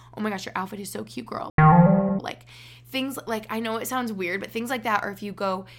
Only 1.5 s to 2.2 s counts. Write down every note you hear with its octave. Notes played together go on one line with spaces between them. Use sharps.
D#3
F3
G3